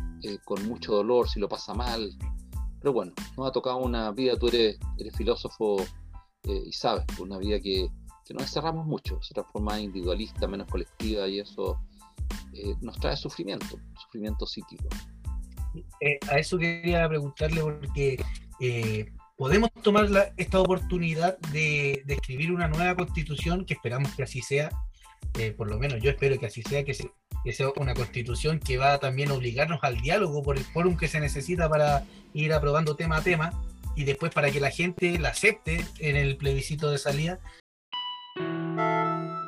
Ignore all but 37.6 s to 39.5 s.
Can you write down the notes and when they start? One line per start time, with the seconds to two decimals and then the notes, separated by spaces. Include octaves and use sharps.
37.93 B5
38.37 E3 F#4
38.77 A4 E5 F5
39.04 E6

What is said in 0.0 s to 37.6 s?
eh, con mucho dolor, si lo pasa mal. Pero bueno, nos ha tocado una vida, tú eres, filósofo eh, y sabes, una vida que, que nos encerramos mucho, se transforma en individualista, menos colectiva y eso eh, nos trae sufrimiento, sufrimiento psíquico. a eso quería preguntarle porque podemos tomar esta oportunidad de, de, escribir una nueva constitución, que esperamos que así sea, eh, por lo menos yo espero que así sea, que, se, que, sea una constitución que va también a obligarnos al diálogo por el fórum que se necesita para ir aprobando tema a tema y después para que la gente la acepte en el plebiscito de salida,